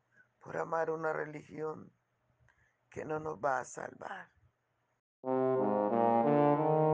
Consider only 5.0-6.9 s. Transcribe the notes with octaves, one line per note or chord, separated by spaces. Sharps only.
C3
G#2
A#2
D3
D#3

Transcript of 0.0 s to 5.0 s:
por amar una religión que no nos va a salvar.